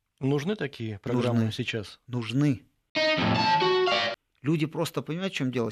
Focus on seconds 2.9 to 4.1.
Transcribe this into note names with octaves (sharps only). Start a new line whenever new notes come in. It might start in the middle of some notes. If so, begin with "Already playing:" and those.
D#4
F2 A2
E3 A5
F#4
D5 F5